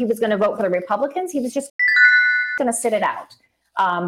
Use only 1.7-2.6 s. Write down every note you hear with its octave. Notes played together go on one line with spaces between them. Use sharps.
B6
A6
F#6
C7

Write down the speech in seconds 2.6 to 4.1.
going to sit it out um,